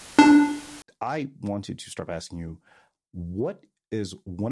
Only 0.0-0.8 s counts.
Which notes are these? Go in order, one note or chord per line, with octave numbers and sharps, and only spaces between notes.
D4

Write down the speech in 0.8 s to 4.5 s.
I wanted to start asking you what is one